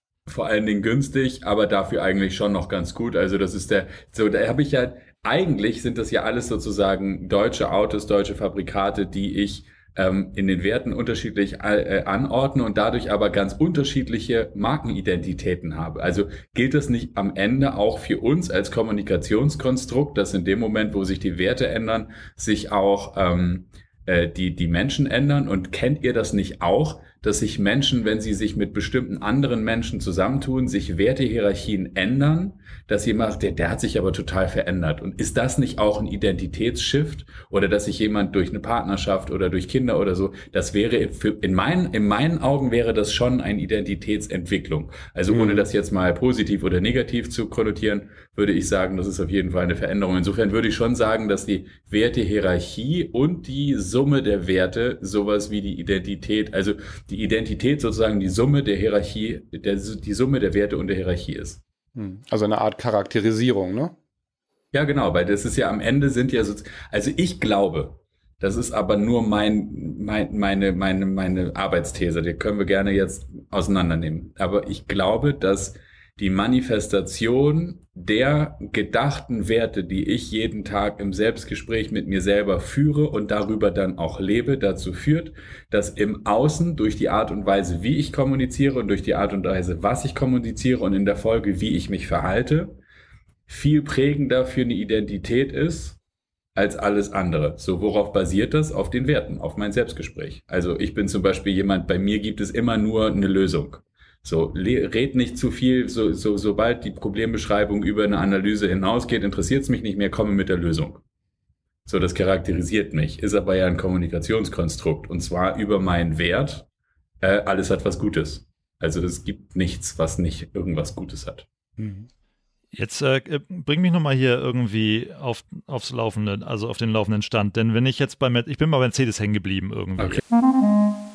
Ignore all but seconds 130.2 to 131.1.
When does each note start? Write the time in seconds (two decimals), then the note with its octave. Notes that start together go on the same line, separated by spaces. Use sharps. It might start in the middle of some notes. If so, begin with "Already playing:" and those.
130.32 A#3
130.42 C4
130.52 C4
130.61 G#3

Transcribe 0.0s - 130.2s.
vor allen Dingen günstig, aber dafür eigentlich schon noch ganz gut. Also das ist der, so da habe ich ja eigentlich sind das ja alles sozusagen deutsche Autos, deutsche Fabrikate, die ich ähm, in den Werten unterschiedlich äh, anordne und dadurch aber ganz unterschiedliche Markenidentitäten habe. Also gilt das nicht am Ende auch für uns als Kommunikationskonstrukt, dass in dem Moment, wo sich die Werte ändern, sich auch ähm, äh, die, die Menschen ändern? Und kennt ihr das nicht auch, dass sich Menschen, wenn sie sich mit bestimmten anderen Menschen zusammentun, sich Wertehierarchien ändern, dass jemand, der, der hat sich aber total verändert. Und ist das nicht auch ein Identitätsshift? Oder dass sich jemand durch eine Partnerschaft oder durch Kinder oder so, das wäre, für, in meinen, in meinen Augen wäre das schon eine Identitätsentwicklung. Also ohne mhm. das jetzt mal positiv oder negativ zu konnotieren, würde ich sagen, das ist auf jeden Fall eine Veränderung. Insofern würde ich schon sagen, dass die Wertehierarchie und die Summe der Werte sowas wie die Identität, also die Identität sozusagen die Summe der Hierarchie, der, die Summe der Werte und der Hierarchie ist. Hm. Also eine Art Charakterisierung, ne? Ja, genau, weil das ist ja am Ende sind ja so, also ich glaube, das ist aber nur mein, mein, meine, meine, meine Arbeitsthese, die können wir gerne jetzt auseinandernehmen. Aber ich glaube, dass die Manifestation der gedachten Werte, die ich jeden Tag im Selbstgespräch mit mir selber führe und darüber dann auch lebe, dazu führt, dass im Außen durch die Art und Weise, wie ich kommuniziere und durch die Art und Weise, was ich kommuniziere und in der Folge, wie ich mich verhalte, viel prägender für eine Identität ist als alles andere. So, worauf basiert das? Auf den Werten, auf mein Selbstgespräch. Also ich bin zum Beispiel jemand, bei mir gibt es immer nur eine Lösung. So, red nicht zu viel, so, so, sobald die Problembeschreibung über eine Analyse hinausgeht, interessiert es mich nicht mehr, komme mit der Lösung. So, das charakterisiert mich, ist aber ja ein Kommunikationskonstrukt und zwar über meinen Wert, äh, alles hat was Gutes. Also es gibt nichts, was nicht irgendwas Gutes hat. Mhm. Jetzt äh, bring mich nochmal hier irgendwie auf, aufs Laufende, also auf den laufenden Stand. Denn wenn ich jetzt bei, ich bin bei Mercedes hängen geblieben irgendwie, okay.